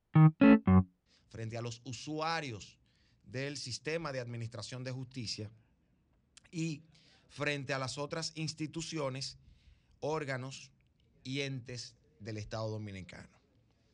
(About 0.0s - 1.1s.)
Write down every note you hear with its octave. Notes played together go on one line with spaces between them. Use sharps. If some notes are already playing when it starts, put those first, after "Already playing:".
D#3
A3 C#4
F#2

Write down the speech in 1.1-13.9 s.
frente a los usuarios del sistema de administración de justicia y frente a las otras instituciones, órganos y entes del Estado Dominicano.